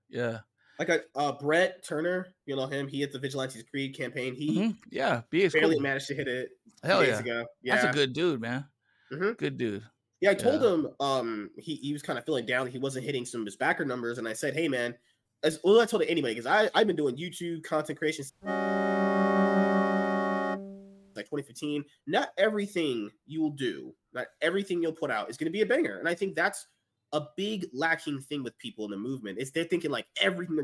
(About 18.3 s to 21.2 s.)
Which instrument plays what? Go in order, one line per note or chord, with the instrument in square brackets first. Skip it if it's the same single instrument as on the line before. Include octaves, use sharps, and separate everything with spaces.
[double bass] G3 [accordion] C#4 F#4 D#5